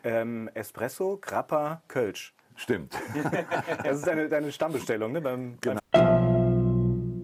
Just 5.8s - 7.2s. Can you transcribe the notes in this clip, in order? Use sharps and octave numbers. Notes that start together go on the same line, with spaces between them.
B1 C#3 F3 E5